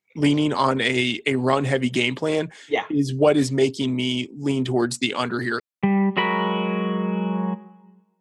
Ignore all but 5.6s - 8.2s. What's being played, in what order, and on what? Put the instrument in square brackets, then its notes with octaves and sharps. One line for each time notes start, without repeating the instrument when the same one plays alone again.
[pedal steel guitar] G3
F#3 G#3 F#4 A#4 B5